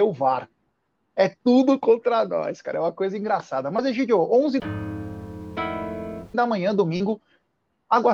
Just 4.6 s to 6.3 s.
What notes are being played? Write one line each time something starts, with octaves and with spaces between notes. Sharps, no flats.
F2 G#2 D#4 D5
D#3 A3 E4 D5 F#5